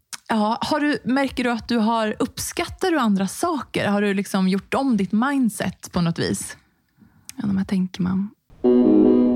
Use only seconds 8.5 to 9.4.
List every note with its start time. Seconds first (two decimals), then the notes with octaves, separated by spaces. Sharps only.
8.64 B2
8.84 G#2
9.04 B2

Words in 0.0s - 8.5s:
ja, har du, märker du at du har uppskattar du andra saker? Har du liksom gjort om ditt mindset på något vis? Ja, nå må jeg tenke meg om.